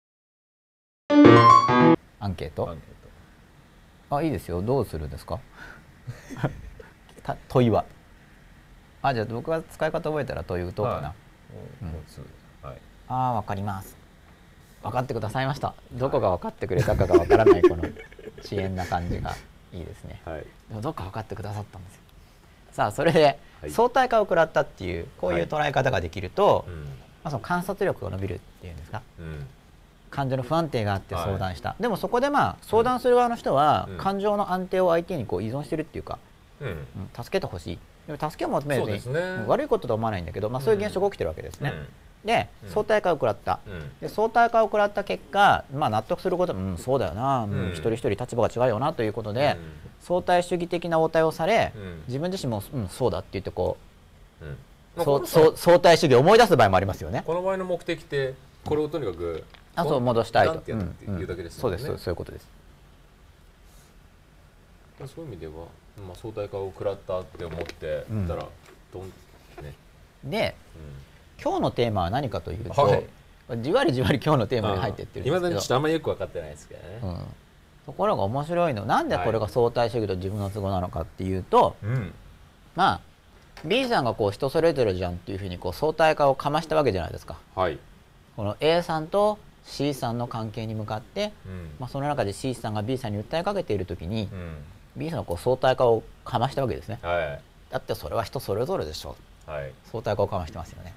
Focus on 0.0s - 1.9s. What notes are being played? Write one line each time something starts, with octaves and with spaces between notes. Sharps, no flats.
D4
A#2
C6
C#6
B2
E3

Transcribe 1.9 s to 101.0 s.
アンケート？あいいですよ。どうするんですか？問いは。あじゃあ僕が使い方覚えたら問い打とうかな、はい。うん。はい、ああわかります分かってくださいました。どこが分かってくれたかが分からないこの遅延な感じがいいですね、はい、でもどっか分かってくださったんですよ。さあそれで相対化を食らったっていうこういう捉え方ができると、はい、まあ、その観察力が伸びるっていうんですか、うん、感情の不安定があって相談した、はい、でもそこでまあ相談する側の人は、感情の安定を相手にこう依存してるっていうか、うん、助けてほしい。でも助けを求めるに、ね、悪いこととは思わないんだけど、まあ、そういう現象が起きてるわけですね。で相対化を食らった、で相対化を食らった結果、まあ、納得すること、うん、そうだよな、うん、一人一人立場が違うよなということで、相対主義的な応対をされ、自分自身も、うん、そうだって言ってこう、うん。相対主義を思い出す場合もありますよね。この場合の目的ってこれをとにかく、あそう戻したいと。いうだけです、ね。そうですそういうことです。そういう意味では、まあ、相対化を食らったって思ってたら、どんね。で、今日のテーマは何かというと、はい、じわりじわり今日のテーマに入ってってるんですけど。今だにちょっとあんまりよく分かってないですけどね。うん。ところが面白いの。なんでこれが相対主義と自分の都合なのかっていうと、うん、まあ B さんがこう人それぞれじゃんっていうふうにこう相対化をかましたわけじゃないですか。はい、この A さんと C さんの関係に向かって、うん、まあ、その中で C さんが B さんに訴えかけている時に、うん、B さんがこう相対化をかましたわけですね。はい、だってそれは人それぞれでしょ。う。はい、相対化をかましてますよね。